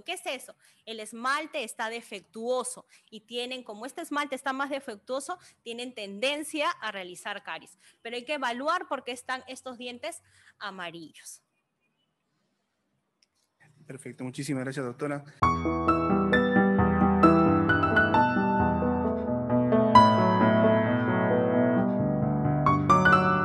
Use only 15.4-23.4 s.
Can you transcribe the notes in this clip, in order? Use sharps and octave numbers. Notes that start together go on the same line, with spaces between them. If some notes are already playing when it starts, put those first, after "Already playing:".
E2 C#6
E3
E3 E6
G3
B3 A6
G3
E2
G3
E3 E6
G2
G2 F#6
E6
A3
F#6
B2 A5
G3
E2
B3
A3
B2
B2
A3
A2 B5
F#3
A2
A3
B2
F#3
B3
B2
G3
D2
D2
D2
G2 C#6
F#3 D6
F#6
F#3 E6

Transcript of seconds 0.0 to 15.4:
¿Qué es eso? El esmalte está defectuoso y tienen, como este esmalte está más defectuoso, tienen tendencia a realizar caries. Pero hay que evaluar por qué están estos dientes amarillos. Perfecto, muchísimas gracias, doctora.